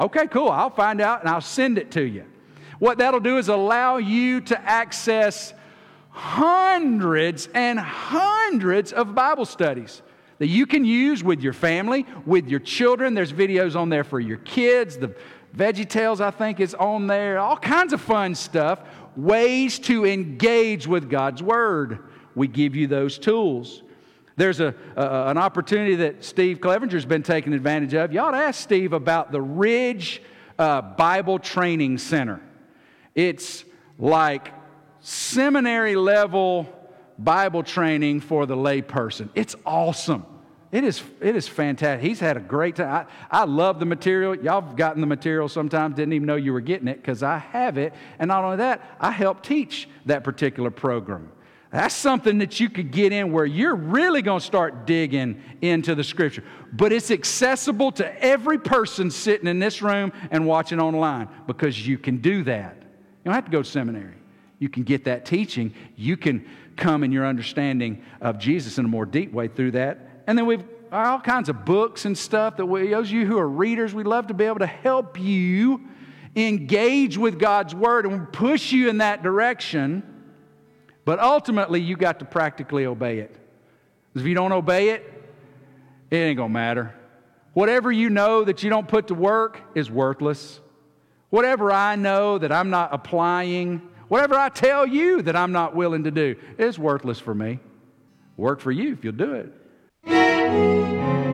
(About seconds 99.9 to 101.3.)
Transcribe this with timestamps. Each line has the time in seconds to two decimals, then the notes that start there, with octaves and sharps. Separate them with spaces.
100.07 E4 F#4 A#4
100.45 F#2 B3 G#4
100.97 C#3 F3 C4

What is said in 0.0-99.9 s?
Okay, cool. I'll find out and I'll send it to you. What that'll do is allow you to access hundreds and hundreds of Bible studies that you can use with your family, with your children. There's videos on there for your kids. The Veggie Tales, I think, is on there. All kinds of fun stuff. Ways to engage with God's Word. We give you those tools. There's a, an opportunity that Steve Clevenger's been taking advantage of. You ought to ask Steve about the Ridge uh, Bible Training Center. It's like seminary level Bible training for the layperson. It's awesome. It is, it is fantastic. He's had a great time. I, I love the material. Y'all have gotten the material sometimes, didn't even know you were getting it because I have it. And not only that, I help teach that particular program. That's something that you could get in where you're really going to start digging into the scripture. But it's accessible to every person sitting in this room and watching online because you can do that. You don't have to go to seminary. You can get that teaching. You can come in your understanding of Jesus in a more deep way through that. And then we've all kinds of books and stuff that we, those of you who are readers, we love to be able to help you engage with God's Word and push you in that direction but ultimately, you got to practically obey it. If you don't obey it, it ain't going to matter. Whatever you know that you don't put to work is worthless. Whatever I know that I'm not applying, whatever I tell you that I'm not willing to do, is worthless for me. Work for you if you'll do it.